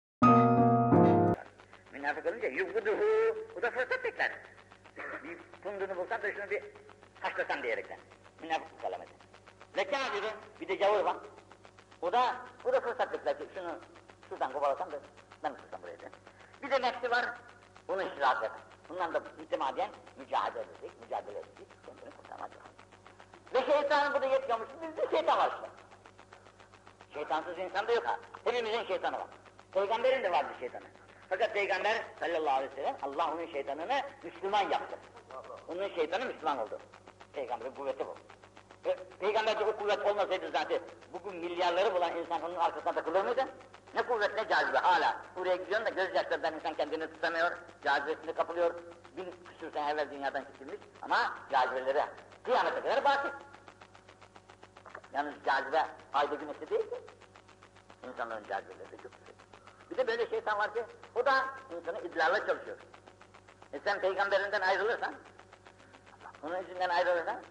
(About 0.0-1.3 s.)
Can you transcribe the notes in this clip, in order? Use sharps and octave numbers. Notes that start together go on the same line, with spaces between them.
B2 A#3 D#6
B2 A#3
G#2 F3 A#3